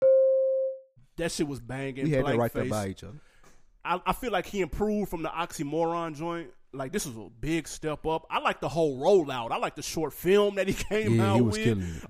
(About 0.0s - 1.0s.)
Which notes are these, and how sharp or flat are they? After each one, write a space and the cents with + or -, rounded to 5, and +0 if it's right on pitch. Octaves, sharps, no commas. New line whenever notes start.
C5 +20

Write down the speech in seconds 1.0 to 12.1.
that shit was banging. We had that right there by each other. I, I feel like he improved from the oxymoron joint. Like this was a big step up. I like the whole rollout. I like the short film that he came Yeah, out he was with. killing it.